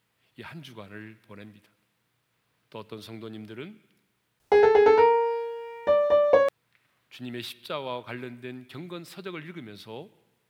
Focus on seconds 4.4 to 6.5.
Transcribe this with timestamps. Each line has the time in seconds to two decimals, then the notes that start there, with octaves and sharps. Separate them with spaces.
4.52 G#4
4.63 A4
4.75 G#4
4.86 A4
4.98 A#4
5.87 D5
6.10 D5
6.33 C#5